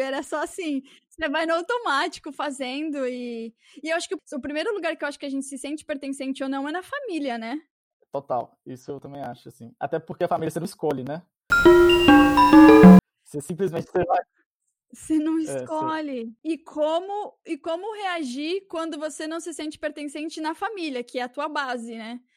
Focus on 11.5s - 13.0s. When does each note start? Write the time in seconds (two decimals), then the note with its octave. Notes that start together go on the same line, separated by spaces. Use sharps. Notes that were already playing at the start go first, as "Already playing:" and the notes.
11.52 F6
11.65 F4
11.89 F7
12.08 D4
12.37 B5
12.53 D#4
12.68 A4
12.83 F#3